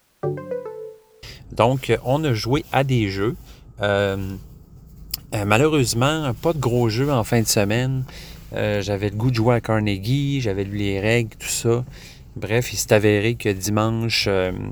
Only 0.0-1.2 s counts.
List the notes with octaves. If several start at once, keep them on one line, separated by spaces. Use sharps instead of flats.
G2 D3 F#3 G4
C5
B4
A4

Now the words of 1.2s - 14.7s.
Donc, on a joué à des jeux. Euh, euh, malheureusement, pas de gros jeux en fin de semaine. Euh, j'avais le goût de jouer à Carnegie, j'avais lu les règles, tout ça. Bref, il s'est avéré que dimanche,